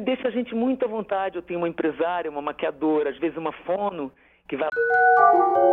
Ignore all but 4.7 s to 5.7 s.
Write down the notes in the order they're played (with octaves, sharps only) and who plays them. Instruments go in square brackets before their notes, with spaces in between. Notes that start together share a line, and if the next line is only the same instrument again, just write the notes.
[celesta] A#4 F#6
F#5 F#6
G#4 F5 G5 G#5 D6
F4 F#4 G5
C#5